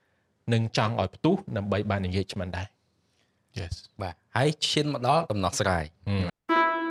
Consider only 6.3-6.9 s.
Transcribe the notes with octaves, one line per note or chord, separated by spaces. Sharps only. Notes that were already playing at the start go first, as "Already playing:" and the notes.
E4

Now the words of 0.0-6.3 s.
នឹងចង់ឲ្យផ្ទុះដើម្បីបាន engagement ដែរ Yes បាទហើយឈានមកដល់ដំណោះស្រាយ